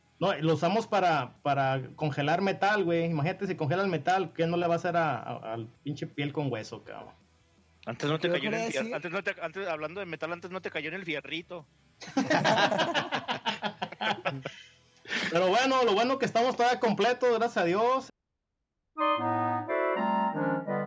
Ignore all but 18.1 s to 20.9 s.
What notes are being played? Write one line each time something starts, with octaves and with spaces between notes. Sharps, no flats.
D#4 D5 C6 D#6
A2 B3 D#4
E4 F#4 A4 C5 D5 E5
G3 A3 C4 F4 A#5
D#3 F3 G#3 C#4 D4
D3 G3 B3 F4 B4 D#5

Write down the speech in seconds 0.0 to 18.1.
No, lo usamos para, para congelar metal, güey. Imagínate si congela el metal, ¿qué no le va a hacer a- a- al pinche piel con hueso, cabrón? Antes no te cayó en el decir- antes no te, antes, hablando de metal, antes no te cayó en el fierrito. Pero bueno, lo bueno que estamos todavía completos, gracias a Dios.